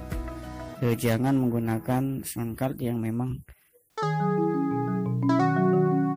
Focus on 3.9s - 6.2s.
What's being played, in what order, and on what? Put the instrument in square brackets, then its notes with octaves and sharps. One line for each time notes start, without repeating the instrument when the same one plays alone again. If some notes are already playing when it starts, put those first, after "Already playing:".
[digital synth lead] A4
[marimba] D#3 [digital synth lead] G#4
[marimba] F#3
E4
C#4
B2
F#3
B2
C#4
[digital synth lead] E4
[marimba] D#3 [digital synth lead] F#4
[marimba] F#3
D#3
C#4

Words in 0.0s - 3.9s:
uh, jangan menggunakan sound card yang memang